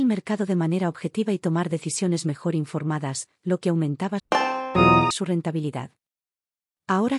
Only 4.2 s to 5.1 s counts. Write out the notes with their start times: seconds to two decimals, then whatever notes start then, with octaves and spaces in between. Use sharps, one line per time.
4.32 C4 A5
4.75 E2 B2 F#3 F4 A#5 D#6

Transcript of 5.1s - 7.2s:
su rentabilidad. Ahora